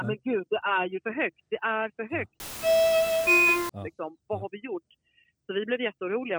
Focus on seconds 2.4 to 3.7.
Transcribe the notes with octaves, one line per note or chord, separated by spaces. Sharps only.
E5
F4 D#7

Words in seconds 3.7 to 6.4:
Ja. Liksom. Vad har vi gjort? Så vi blev jätteoroliga.